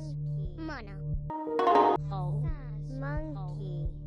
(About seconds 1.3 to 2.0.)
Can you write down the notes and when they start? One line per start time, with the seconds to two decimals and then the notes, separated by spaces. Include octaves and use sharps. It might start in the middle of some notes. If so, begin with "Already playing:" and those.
Already playing: D#4
1.47 A#4
1.59 F#4
1.67 F4
1.71 G#4
1.75 D#4 F#4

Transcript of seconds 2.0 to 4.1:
Oh. Monkey.